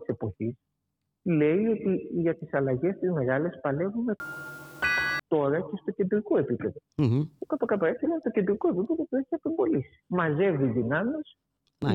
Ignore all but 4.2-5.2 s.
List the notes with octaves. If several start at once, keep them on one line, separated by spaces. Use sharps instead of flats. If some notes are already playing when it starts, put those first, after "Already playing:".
Already playing: F6
D6 F#6 G#6 B6 D#7
F#6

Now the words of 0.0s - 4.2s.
της εποχής λέει ότι για τις αλλαγές τις μεγάλες παλεύουμε